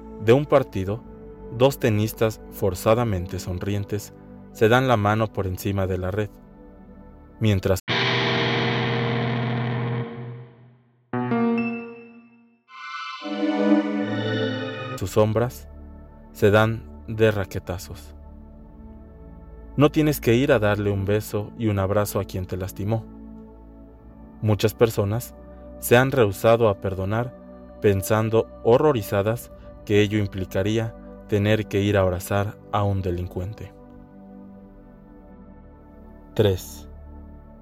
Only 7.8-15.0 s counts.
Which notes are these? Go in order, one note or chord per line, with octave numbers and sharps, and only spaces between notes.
B2 E3 A#3 E4 G4
B2
A#3
E7
C6 D6 E6 F#6
G#3 D4 D#4 B4 D5 F#5
A2 C4 A4 F#6 A6 A#6
C3 D#6